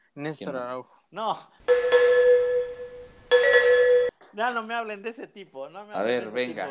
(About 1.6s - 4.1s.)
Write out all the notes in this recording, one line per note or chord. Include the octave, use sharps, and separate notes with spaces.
B4
B4
B4
C#5
B4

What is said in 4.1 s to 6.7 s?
ya no me hablen de ese tipo, no me A hablen ver, de ese venga.